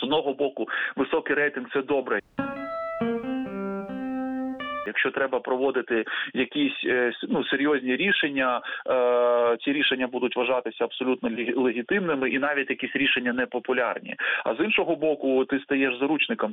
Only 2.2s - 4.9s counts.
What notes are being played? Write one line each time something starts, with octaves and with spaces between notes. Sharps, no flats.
C#4
E5
A#3
C4
G3
C4
D5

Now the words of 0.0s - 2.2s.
одного боку, високий рейтинг це добре.